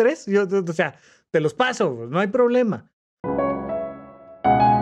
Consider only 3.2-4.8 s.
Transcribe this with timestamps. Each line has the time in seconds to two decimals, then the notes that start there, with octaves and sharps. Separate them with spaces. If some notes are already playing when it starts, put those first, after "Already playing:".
3.24 C#2 C#3 F#3 B4
3.38 C#5
3.69 E5
4.44 C#2 B2 G#3 F#5
4.60 G#5